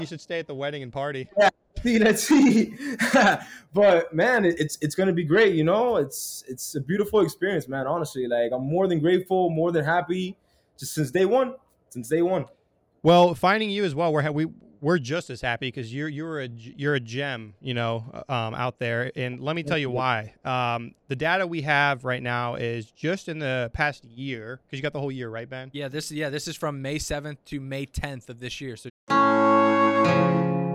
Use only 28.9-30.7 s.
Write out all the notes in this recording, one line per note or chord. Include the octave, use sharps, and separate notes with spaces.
A2 C#4 C#5
C#3 F3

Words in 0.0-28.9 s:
You should stay at the wedding and party. See, let's see. but man, it's it's gonna be great. You know, it's it's a beautiful experience, man. Honestly, like I'm more than grateful, more than happy, just since day one. Since day one. Well, finding you as well, we're ha- we we're just as happy because you're you're a g- you're a gem, you know, um, out there. And let me tell you why. Um, the data we have right now is just in the past year because you got the whole year, right, Ben? Yeah, this yeah, this is from May 7th to May 10th of this year, so